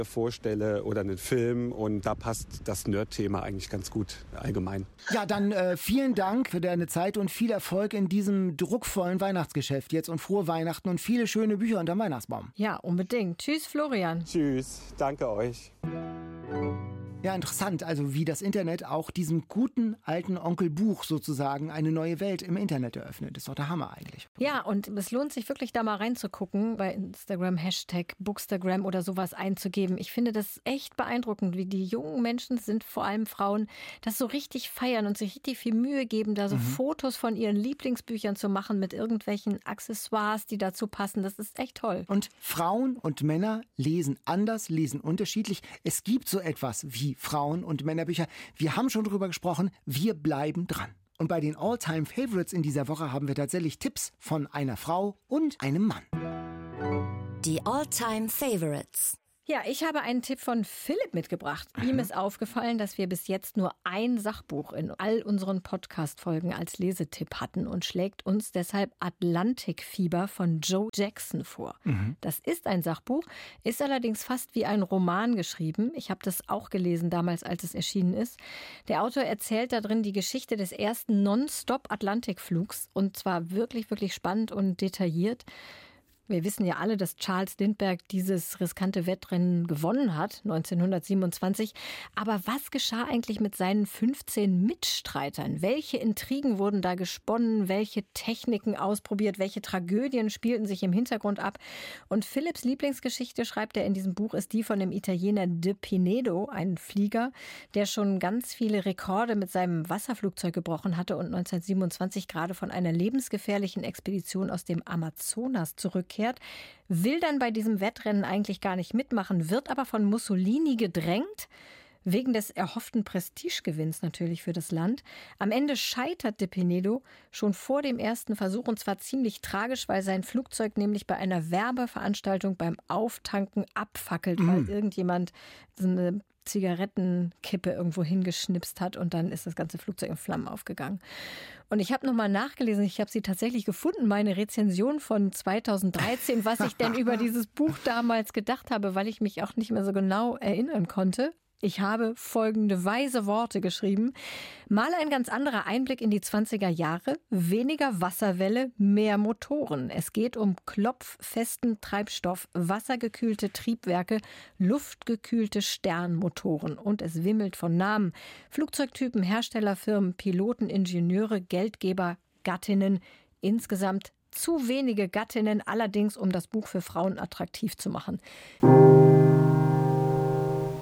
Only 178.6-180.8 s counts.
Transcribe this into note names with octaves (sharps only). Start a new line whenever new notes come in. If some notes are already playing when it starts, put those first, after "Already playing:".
C3 D#3